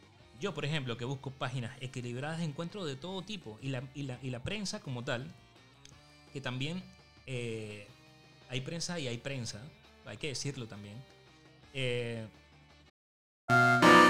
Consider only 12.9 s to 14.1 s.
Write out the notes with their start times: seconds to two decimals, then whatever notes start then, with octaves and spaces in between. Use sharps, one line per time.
13.49 B2 F5
13.82 F#2 F3 B3 D#4 D5